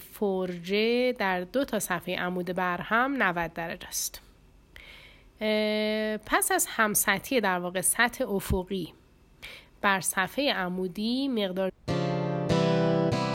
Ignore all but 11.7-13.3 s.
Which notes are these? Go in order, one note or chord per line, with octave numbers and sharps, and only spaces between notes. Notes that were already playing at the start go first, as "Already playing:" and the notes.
C#3 F3 A3 D4 G4
C3 E3 G3 B3 E4
C3 E3 G3 B3 E4